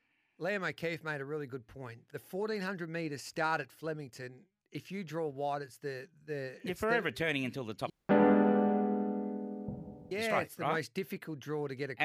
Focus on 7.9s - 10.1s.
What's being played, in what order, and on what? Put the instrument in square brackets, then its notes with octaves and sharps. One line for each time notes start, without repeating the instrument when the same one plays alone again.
[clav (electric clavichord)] G3 G#3 B3 D4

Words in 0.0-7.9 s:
Liam O'Keefe made a really good point. The 1400 metres start at Flemington. If you draw wide, it's the the You're it's the- forever turning until the top